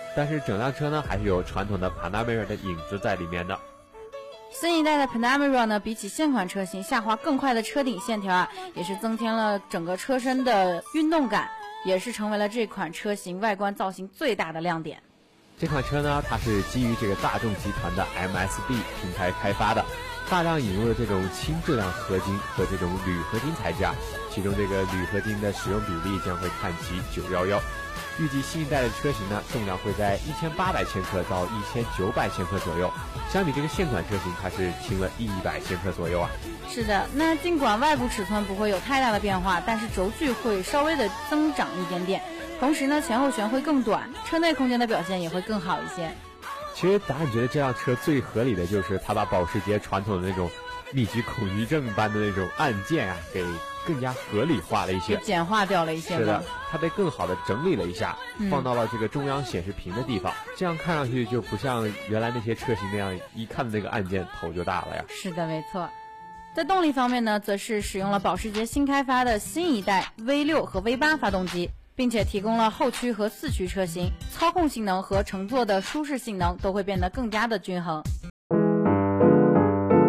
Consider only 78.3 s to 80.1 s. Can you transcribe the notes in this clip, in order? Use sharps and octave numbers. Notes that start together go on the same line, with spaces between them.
E3 G#3
G2
D3 F3 G#3 B3
G2 G#4
D3 F3 G#3 B3 A4